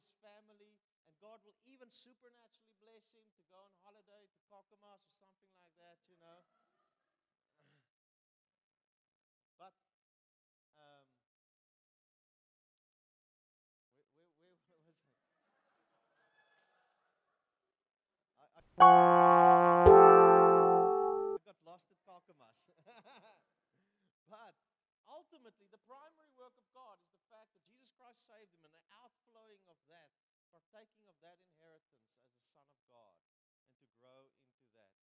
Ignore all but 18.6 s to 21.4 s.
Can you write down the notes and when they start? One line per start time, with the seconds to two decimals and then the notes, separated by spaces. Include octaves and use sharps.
18.80 F3 F#5 G#5 C#6
19.86 G4 A4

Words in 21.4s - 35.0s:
I, got lost at Kokomas. but ultimately, the primary work of God is the fact that Jesus Christ saved him and the outflowing of that, partaking of that inheritance as a son of God, and to grow into that.